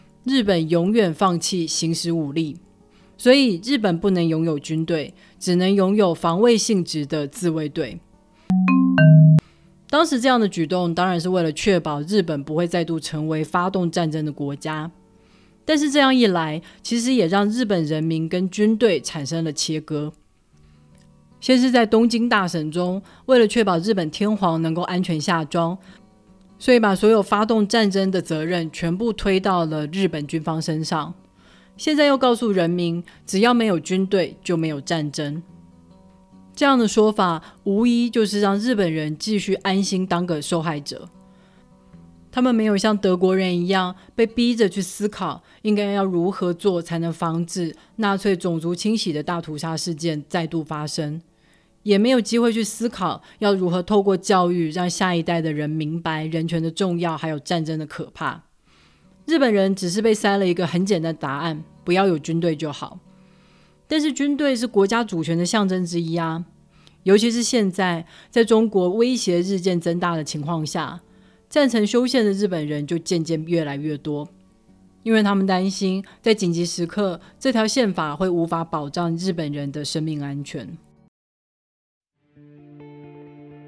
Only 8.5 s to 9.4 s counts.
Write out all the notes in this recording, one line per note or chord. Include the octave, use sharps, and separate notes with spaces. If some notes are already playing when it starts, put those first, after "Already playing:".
Already playing: F#3
C4
D#3